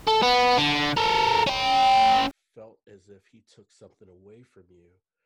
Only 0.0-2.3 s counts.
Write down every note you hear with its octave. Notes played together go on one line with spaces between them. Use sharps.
A4
B3
D3
A4 A#4
C#4 G5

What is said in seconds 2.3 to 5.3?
felt as if he took something away from you,